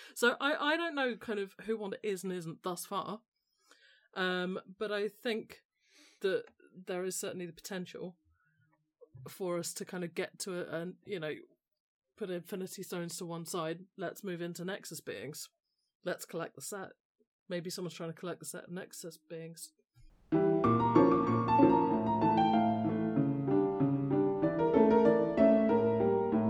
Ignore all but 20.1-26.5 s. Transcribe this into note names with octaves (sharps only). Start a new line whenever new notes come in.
E3 G3
A#2 D6
A#5
F3 A#3 C#4 C#6
D6
A#2 C#6
A5
F3 A#3 C#4
A#5
A2
A#5
E3 A3 A5
G5
A2 F5
E3 A3
C#3
G3 D4
C#3
G3 D4
E3 D5
A#4
A3 C#4 A4
A#4
E3 D5
A3 C#4 E5
A2 A#4
G3 A#3
A2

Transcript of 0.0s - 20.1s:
So I, I don't know kind of who Wanda is and isn't thus far. Um, but I think that there is certainly the potential for us to kind of get to it and, you know, put Infinity Stones to one side. Let's move into Nexus beings. Let's collect the set. Maybe someone's trying to collect the set of Nexus beings